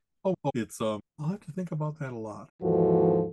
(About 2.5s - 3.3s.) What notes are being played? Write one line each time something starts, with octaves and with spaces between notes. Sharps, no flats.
D#2 G#2 E3 F3 F#4 A4